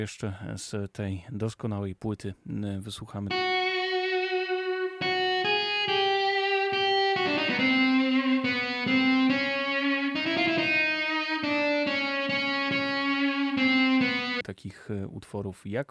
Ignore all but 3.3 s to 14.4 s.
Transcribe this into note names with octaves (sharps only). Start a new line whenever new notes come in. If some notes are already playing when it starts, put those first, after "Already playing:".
F#4
F#4
G#4
G4
G4
F#4
D4
D#4
B3
C4
B3
C4
C#4
D#4
E4
F4
E4
D#4
D4
C#4
C#4
C#4
C4
B3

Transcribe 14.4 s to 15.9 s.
takich e, utworów jak